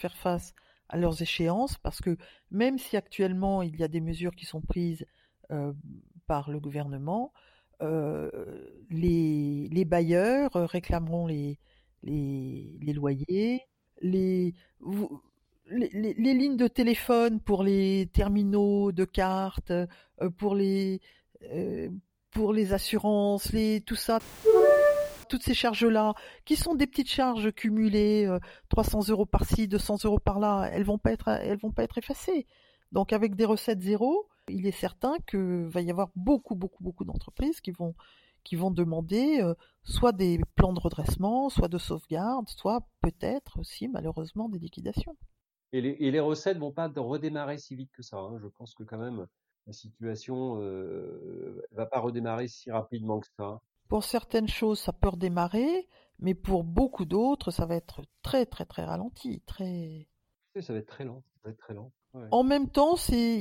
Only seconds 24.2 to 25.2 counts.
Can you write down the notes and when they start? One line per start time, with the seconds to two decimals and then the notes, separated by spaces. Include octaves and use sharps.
24.45 A4
24.53 F#4
24.61 D5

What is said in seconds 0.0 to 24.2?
faire face à leurs échéances parce que même si actuellement il y a des mesures qui sont prises euh, par le gouvernement, euh, les, les bailleurs réclameront les, les, les loyers, les, les, les, les, lignes de téléphone pour les terminaux de cartes, euh, pour les pour les assurances, les tout ça,